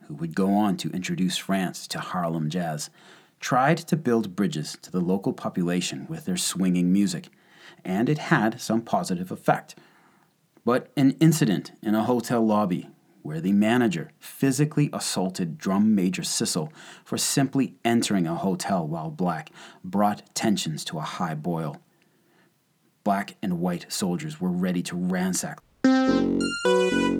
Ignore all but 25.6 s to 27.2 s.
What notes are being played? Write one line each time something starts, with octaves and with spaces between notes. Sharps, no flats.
C4
F#1
F6
F#3 B4
F#1